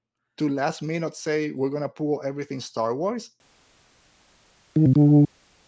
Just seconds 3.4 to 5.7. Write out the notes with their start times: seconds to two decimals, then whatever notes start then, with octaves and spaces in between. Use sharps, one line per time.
4.76 D#3
4.86 C3
4.96 D3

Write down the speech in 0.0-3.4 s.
to last minute say we're gonna pull everything Star Wars.